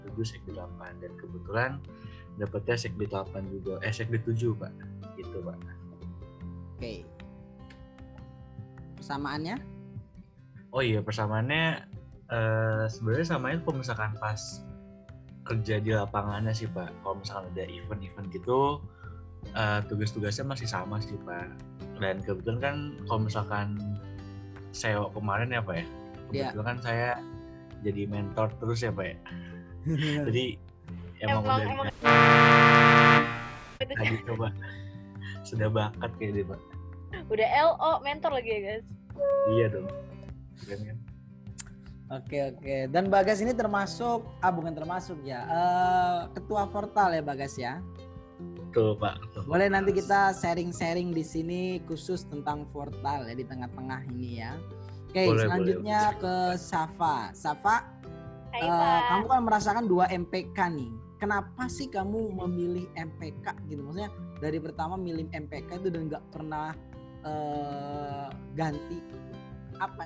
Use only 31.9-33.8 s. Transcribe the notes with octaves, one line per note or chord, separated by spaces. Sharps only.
A#2 D3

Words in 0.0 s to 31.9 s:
7, sekbid 8 dan kebetulan dapetnya sekbid 8 juga eh sekbid 7 Pak gitu Pak Oke. Persamaannya? Oh iya persamaannya eh sebenarnya samanya kalau misalkan pas kerja di lapangannya sih pak. Kalau misalkan ada event-event gitu eh, tugas-tugasnya masih sama sih pak. Dan kebetulan kan kalau misalkan SEO kemarin ya pak ya. Iya. Kebetulan kan saya jadi mentor terus ya pak ya. Jadi emang, Emang- udah emang